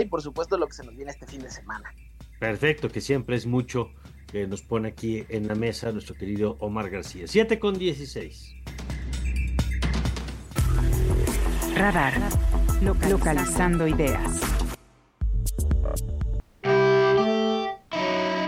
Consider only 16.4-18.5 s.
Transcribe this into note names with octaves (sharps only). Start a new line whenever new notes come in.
C2 E4 G4
A3 G4
F#3 D#4 E4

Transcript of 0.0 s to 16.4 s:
y por supuesto lo que se nos viene este fin de semana. Perfecto, que siempre es mucho que nos pone aquí en la mesa nuestro querido Omar García. 7 con 16. Radar. Localizando ideas.